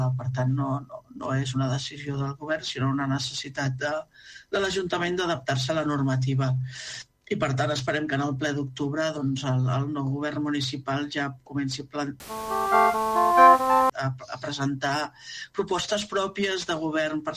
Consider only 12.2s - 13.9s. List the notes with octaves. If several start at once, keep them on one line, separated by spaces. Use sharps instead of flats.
A3
G4
A3 F5
A3
F4
C4 G5
C4
A5